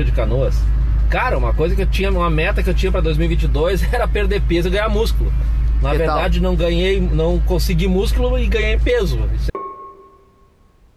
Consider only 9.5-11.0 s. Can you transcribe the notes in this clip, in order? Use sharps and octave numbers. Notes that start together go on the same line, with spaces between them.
G4